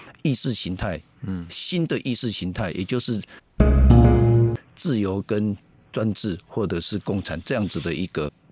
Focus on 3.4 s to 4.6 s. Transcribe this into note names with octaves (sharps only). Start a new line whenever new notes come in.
C2 G#3
A#2
G#3